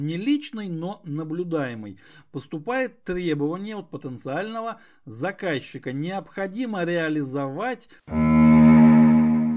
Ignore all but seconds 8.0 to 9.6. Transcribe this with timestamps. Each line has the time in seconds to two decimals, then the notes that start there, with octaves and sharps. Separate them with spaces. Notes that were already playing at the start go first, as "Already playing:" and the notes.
8.10 D#2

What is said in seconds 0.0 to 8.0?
не личный, но наблюдаемый. Поступает требование от потенциального заказчика. Необходимо реализовать